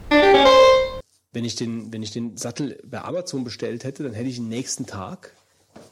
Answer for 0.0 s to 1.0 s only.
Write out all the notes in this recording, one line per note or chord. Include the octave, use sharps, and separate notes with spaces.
D4
G4
C#4
C5